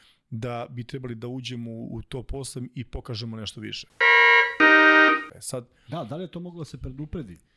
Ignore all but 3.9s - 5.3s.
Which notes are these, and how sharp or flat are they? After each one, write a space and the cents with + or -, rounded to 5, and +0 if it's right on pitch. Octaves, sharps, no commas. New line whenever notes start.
A#4 +0 C#5 -45 B5 -20
D#4 +0 G4 -5 A#4 +15